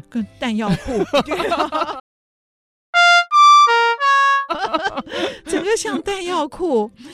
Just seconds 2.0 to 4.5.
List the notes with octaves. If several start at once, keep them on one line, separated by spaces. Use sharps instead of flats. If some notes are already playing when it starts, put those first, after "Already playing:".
F5
D6
A#4
C#5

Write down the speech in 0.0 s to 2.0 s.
跟弹药库，